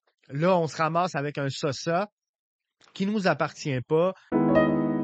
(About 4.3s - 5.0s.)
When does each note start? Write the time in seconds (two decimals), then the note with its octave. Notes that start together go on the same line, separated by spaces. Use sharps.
4.32 D#3 G#3 B3 E4
4.49 C#5
4.55 D#5